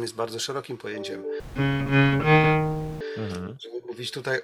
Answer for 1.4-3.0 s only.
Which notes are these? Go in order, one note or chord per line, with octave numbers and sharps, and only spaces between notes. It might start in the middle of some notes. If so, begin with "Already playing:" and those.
C#3
C#3
D#3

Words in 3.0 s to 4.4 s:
Mhm. Żeby mówić tutaj